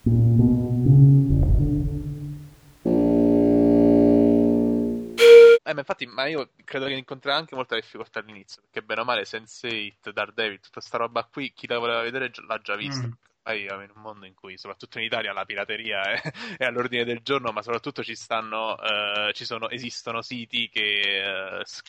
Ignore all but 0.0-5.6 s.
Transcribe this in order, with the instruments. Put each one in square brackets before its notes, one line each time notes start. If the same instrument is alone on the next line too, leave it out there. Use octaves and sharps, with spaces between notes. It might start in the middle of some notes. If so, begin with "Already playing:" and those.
[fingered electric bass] A#2
B2
C#3
E1
G#1
D3
[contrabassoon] A#1
[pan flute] A#4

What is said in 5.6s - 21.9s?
eh, ma infatti, ma io credo che incontrerà anche molta difficoltà all'inizio perché, bene o male, Sense8, Daredevil, tutta sta roba qui, chi la voleva vedere l'ha già vista. Mm in un mondo in cui, soprattutto in Italia, la pirateria è, è all'ordine del giorno, ma soprattutto ci stanno, eh, ci sono, esistono siti che eh,